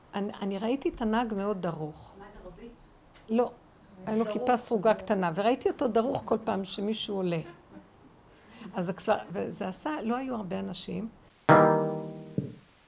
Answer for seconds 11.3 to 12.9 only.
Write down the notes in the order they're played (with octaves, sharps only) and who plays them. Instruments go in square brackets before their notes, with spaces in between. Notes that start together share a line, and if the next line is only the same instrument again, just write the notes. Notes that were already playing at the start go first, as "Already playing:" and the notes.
[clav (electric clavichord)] D#3 E3 G3 A#3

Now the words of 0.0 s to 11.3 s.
אני, אני ראיתי את הנהג מאוד דרוך. נהג ערבי? לא, היה לו כיפה סרוגה קטנה, וראיתי אותו דרוך כל פעם שמישהו עולה. אז כבר, וזה עשה, לא היו הרבה אנשים,